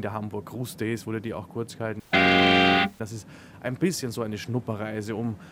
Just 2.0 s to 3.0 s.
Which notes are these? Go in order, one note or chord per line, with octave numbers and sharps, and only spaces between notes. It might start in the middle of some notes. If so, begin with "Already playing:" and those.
F#2 G#3 G4 F5 G5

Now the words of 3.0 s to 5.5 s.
Das ist ein bisschen so eine Schnupperreise, um